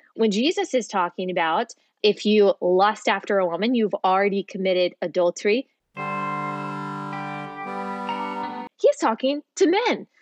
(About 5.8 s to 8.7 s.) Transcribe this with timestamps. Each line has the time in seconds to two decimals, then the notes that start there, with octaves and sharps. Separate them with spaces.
5.97 D3 G3 C5
7.13 G4
7.66 G3 B3
8.09 D4 F#5 A#5
8.43 A3 B3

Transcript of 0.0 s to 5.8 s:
When Jesus is talking about if you lust after a woman, you've already committed adultery,